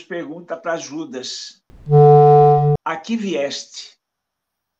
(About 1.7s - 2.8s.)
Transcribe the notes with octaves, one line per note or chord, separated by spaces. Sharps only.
D3